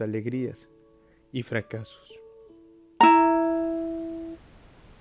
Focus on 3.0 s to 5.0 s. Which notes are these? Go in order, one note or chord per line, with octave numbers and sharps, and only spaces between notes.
E4 A#5